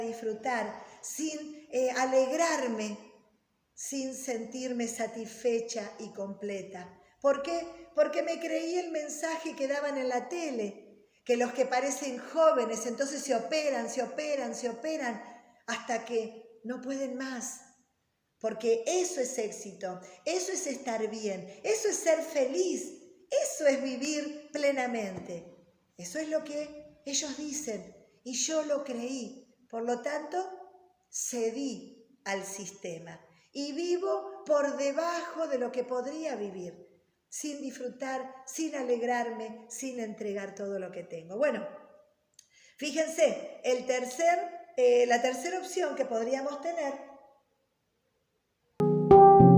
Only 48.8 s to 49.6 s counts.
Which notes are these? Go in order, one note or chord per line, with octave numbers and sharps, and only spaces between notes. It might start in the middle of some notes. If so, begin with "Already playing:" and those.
Already playing: D#3 F#3 B3 G#4
G4
C3 F3 A#3 C#4